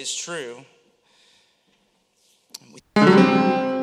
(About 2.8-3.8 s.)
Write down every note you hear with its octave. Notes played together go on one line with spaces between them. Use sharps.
G#3
D3
F#3
G3
C4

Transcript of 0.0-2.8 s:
is true. We